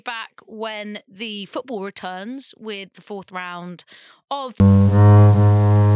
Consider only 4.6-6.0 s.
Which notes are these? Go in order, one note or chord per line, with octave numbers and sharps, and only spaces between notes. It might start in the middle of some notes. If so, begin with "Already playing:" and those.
Already playing: G2
G#2
G#2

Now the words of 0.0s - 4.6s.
back when the football returns with the fourth round of